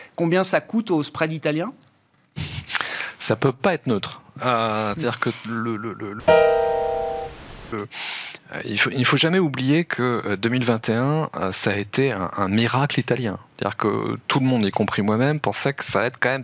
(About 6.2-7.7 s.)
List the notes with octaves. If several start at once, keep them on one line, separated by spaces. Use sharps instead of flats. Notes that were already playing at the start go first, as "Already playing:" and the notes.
A#4 B4 D#5 E5 G5 A#5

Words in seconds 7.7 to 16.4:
il faut, faut jamais oublier que 2021, euh, ça a été un miracle italien. C'est-à-dire que tout le monde, y compris moi-même, pensait que ça va être quand même